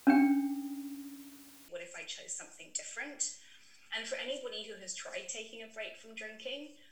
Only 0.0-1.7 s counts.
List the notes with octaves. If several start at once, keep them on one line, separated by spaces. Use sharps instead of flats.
C#4 D4 G5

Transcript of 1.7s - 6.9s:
What if I chose something different? And for anybody who has tried taking a break from drinking,